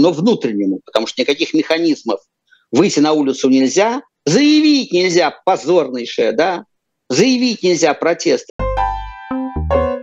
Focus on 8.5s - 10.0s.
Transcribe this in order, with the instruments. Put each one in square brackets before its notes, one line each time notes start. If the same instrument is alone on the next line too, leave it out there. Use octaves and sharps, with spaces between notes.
[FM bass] G1 [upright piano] C5
[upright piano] G5 A5 B5
[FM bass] C4
D#2
[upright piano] B3 C5 C#5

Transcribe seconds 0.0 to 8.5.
но внутреннему, потому что никаких механизмов выйти на улицу нельзя, заявить нельзя, позорнейшее, да, заявить нельзя протест,